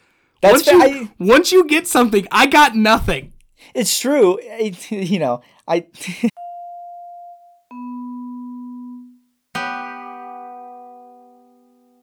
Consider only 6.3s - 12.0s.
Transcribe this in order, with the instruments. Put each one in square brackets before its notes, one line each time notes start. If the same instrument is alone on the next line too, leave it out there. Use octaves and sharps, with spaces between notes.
[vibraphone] F5
B3
[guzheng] B3 G4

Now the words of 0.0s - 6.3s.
That's Once fa- you, I- once you get something, I got nothing. it's true. It- you know, I.